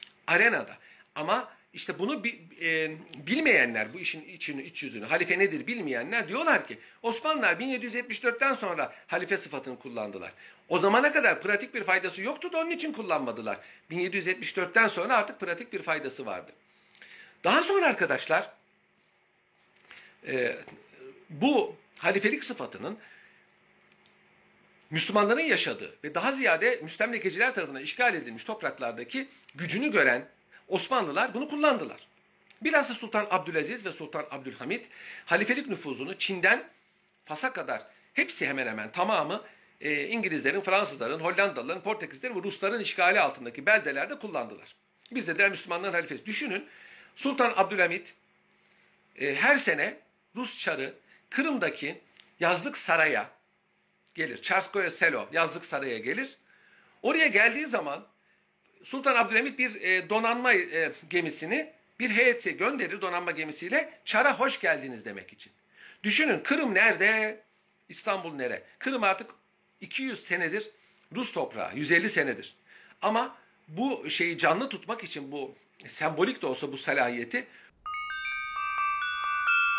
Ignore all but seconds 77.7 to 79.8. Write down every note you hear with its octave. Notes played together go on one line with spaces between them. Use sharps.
D#6
C#7
G6
D7
G6
D6
D6
F#6
D6
F6 E7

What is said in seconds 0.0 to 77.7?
arenada. Ama işte bunu e, bilmeyenler, bu işin içini, iç yüzünü, halife nedir bilmeyenler diyorlar ki Osmanlılar 1774'ten sonra halife sıfatını kullandılar. O zamana kadar pratik bir faydası yoktu da onun için kullanmadılar. 1774'ten sonra artık pratik bir faydası vardı. Daha sonra arkadaşlar e, bu halifelik sıfatının Müslümanların yaşadığı ve daha ziyade müstemlekeciler tarafından işgal edilmiş topraklardaki gücünü gören Osmanlılar bunu kullandılar. Bilhassa Sultan Abdülaziz ve Sultan Abdülhamit halifelik nüfuzunu Çin'den Fas'a kadar hepsi hemen hemen tamamı e, İngilizlerin, Fransızların, Hollandalıların, Portekizlerin ve Rusların işgali altındaki beldelerde kullandılar. Biz dediler Müslümanların halifesi. Düşünün Sultan Abdülhamit e, her sene Rus çarı Kırım'daki yazlık saraya gelir. Çarskoye Selo yazlık saraya gelir. Oraya geldiği zaman Sultan Abdülhamit bir e, donanma e, gemisini bir heyeti gönderir donanma gemisiyle Çar'a hoş geldiniz demek için. Düşünün Kırım nerede? İstanbul nere? Kırım artık 200 senedir Rus toprağı, 150 senedir. Ama bu şeyi canlı tutmak için bu sembolik de olsa bu salahiyeti